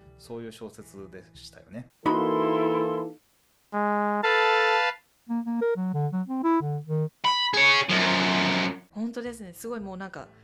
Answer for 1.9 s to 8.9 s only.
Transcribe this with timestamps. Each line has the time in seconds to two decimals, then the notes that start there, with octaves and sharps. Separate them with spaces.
2.06 E3 A#3 D#4 E4 F#4 A4 B5 C6
3.73 G#3
4.23 A4 B4 F5 A5
5.29 A#3
5.46 A#3
5.61 A#4
5.76 F#3
5.94 D3
6.13 F#3
6.28 C4
6.43 E4
6.61 D3
6.87 D#3
7.25 B5
7.54 G#4 C#5
7.89 F#2 F3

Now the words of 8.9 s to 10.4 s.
本当ですね。すごいもうなんか